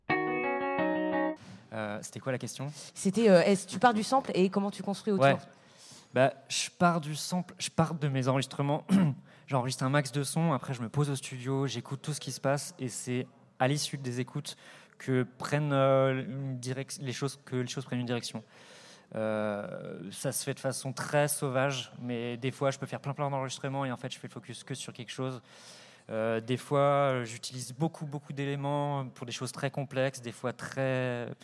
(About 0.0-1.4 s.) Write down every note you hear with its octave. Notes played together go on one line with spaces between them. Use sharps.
D#3 F#4
B3
C#4
C#4
F#3 D#4
F#3
C#4 D#4